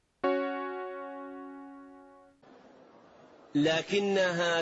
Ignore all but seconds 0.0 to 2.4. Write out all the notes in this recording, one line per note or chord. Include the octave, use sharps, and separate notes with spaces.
C#4 F#4 C#5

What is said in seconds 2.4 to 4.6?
لكنها